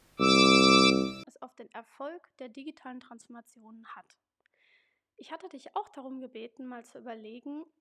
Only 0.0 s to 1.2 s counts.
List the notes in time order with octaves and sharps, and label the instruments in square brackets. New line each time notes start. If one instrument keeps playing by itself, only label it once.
[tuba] C2 [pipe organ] D6 E6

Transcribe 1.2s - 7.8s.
es auf den Erfolg der digitalen Transformation hat. Ich hatte dich auch darum gebeten, mal zu überlegen,